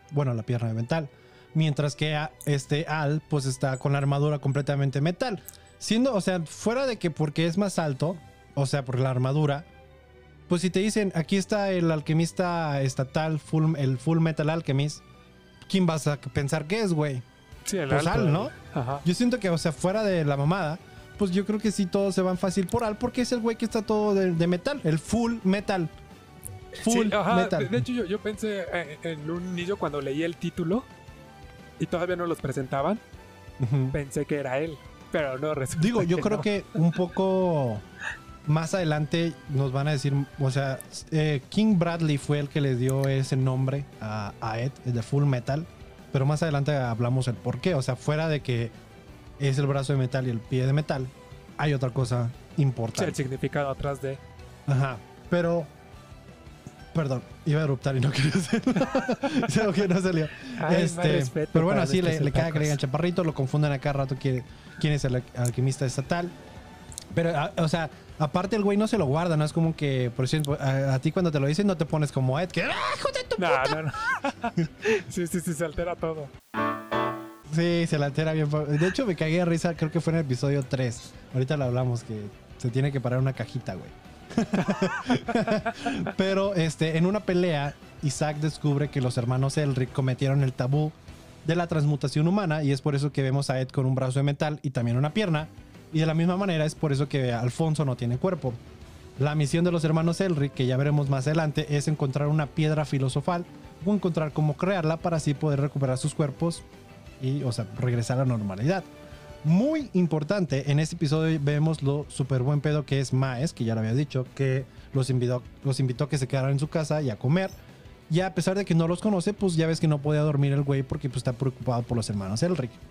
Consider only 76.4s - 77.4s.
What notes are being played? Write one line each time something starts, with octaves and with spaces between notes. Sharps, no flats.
A2 A3 D4
B2 A3 E4 D5